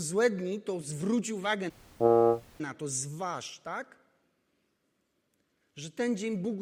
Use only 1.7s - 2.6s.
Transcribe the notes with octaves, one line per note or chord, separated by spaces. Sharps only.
A#2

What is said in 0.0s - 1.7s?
złe dni, to zwróć uwagę